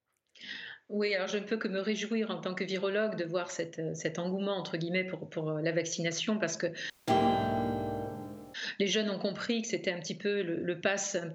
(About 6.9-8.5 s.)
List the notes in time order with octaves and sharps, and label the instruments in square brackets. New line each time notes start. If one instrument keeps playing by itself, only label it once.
[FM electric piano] B1 [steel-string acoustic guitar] G#2 D3 G5 [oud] A#3 E4 G4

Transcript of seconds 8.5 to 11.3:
les jeunes ont compris que c'était un petit peu le, pass